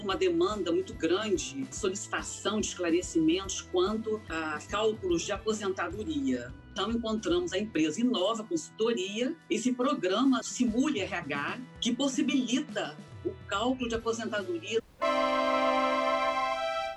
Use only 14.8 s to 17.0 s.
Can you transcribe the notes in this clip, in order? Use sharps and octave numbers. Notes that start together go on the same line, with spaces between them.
C4 D#4 D5 E5 G5 C6